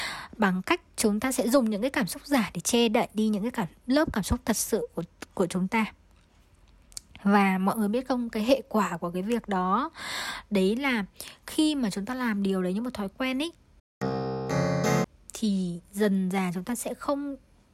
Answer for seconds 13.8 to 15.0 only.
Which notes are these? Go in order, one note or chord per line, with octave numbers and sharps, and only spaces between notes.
C2
F2 C#3
C#3 F3 G#3 A3 B3